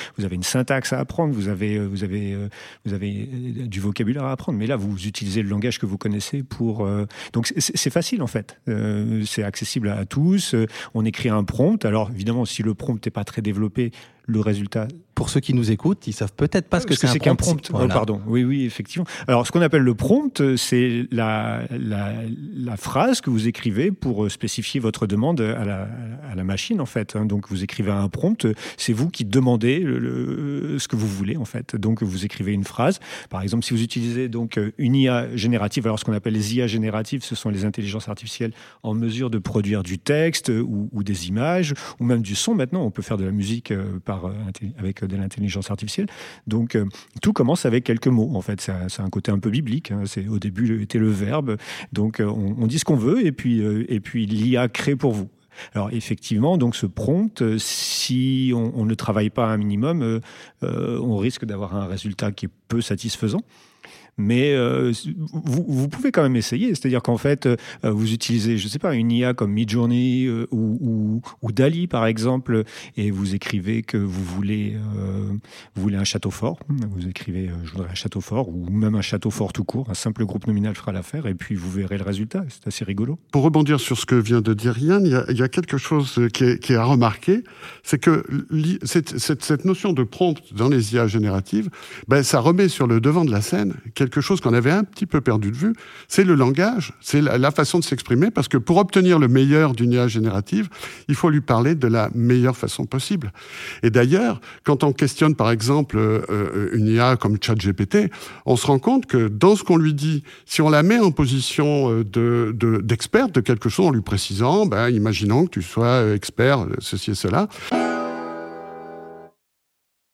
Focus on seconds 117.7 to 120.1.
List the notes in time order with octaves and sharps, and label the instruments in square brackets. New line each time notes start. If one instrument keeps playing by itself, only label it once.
[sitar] E2 G#3 G4 [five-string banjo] B3 E4